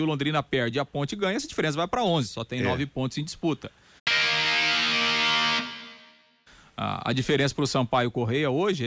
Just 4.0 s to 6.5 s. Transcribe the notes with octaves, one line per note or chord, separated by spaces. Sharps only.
A#3 D#4